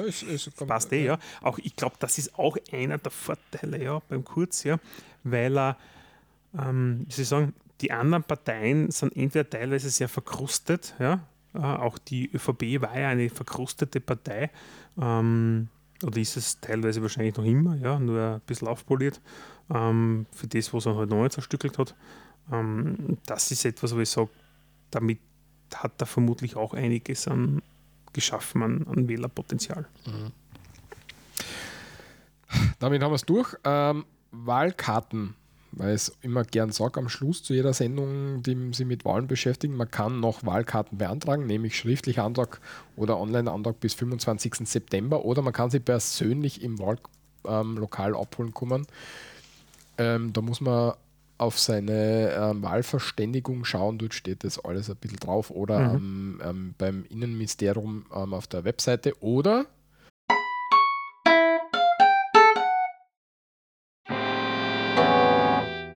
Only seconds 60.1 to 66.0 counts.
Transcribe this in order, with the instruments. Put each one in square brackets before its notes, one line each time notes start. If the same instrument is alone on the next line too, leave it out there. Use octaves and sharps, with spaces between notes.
[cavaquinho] B5
C#6
E4
F5
G5
A4
F#5
[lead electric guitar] A2 C4 [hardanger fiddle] G4
[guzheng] E2 E3 F#4 [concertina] B3 C#4 C#5